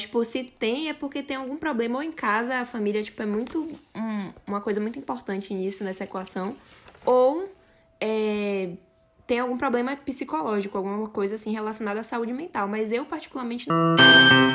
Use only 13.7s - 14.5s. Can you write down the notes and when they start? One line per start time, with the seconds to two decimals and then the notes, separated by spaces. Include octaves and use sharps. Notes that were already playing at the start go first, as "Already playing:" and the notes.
Already playing: E3
13.99 C3 E3 G6
14.15 C3
14.31 C3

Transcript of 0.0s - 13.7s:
tipo, se tem, é porque tem algum problema. Ou em casa a família, tipo, é muito. Um, uma coisa muito importante nisso, nessa equação. Ou é, tem algum problema psicológico, alguma coisa assim relacionada à saúde mental. Mas eu, particularmente,